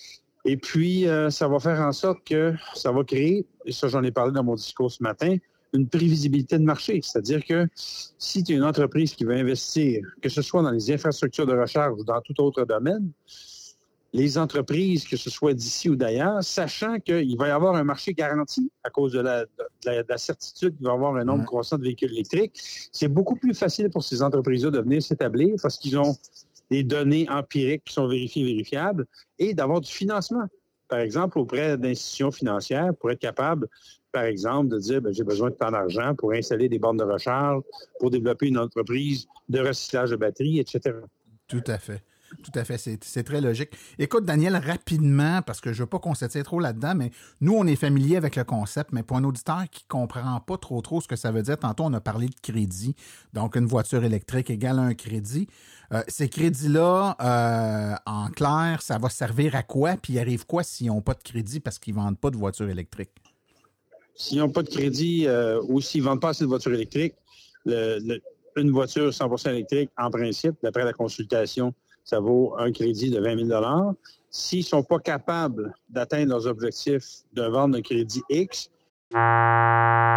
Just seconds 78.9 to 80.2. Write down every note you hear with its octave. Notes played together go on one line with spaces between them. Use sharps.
A#2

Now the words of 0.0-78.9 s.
Et puis, euh, ça va faire en sorte que ça va créer, et ça j'en ai parlé dans mon discours ce matin, une prévisibilité de marché. C'est-à-dire que si tu es une entreprise qui veut investir, que ce soit dans les infrastructures de recharge ou dans tout autre domaine, les entreprises, que ce soit d'ici ou d'ailleurs, sachant qu'il va y avoir un marché garanti à cause de la, certitude qu'il va y avoir un nombre croissant de véhicules électriques, c'est beaucoup plus facile pour ces entreprises-là de venir s'établir parce qu'ils ont des données empiriques qui sont vérifiées, vérifiables, et d'avoir du financement. Par exemple, auprès d'institutions financières pour être capable, par exemple, de dire, ben, j'ai besoin de tant d'argent pour installer des bornes de recharge, pour développer une entreprise de recyclage de batteries, etc. Tout à fait. Tout à fait, c'est très logique. Écoute, Daniel, rapidement, parce que je veux pas qu'on s'étire trop là-dedans, mais nous, on est familier avec le concept, mais pour un auditeur qui comprend pas trop trop ce que ça veut dire, tantôt on a parlé de crédit, donc une voiture électrique égale un crédit. Euh, ces crédits-là, euh, en clair, ça va servir à quoi? Puis il arrive quoi s'ils n'ont pas de crédit parce qu'ils vendent pas de voiture électrique? S'ils n'ont pas de crédit euh, ou s'ils vendent pas assez de voitures électriques, une voiture 100% électrique, en principe, d'après la consultation ça vaut un crédit de 20 000 S'ils ne sont pas capables d'atteindre leurs objectifs de vendre un crédit X,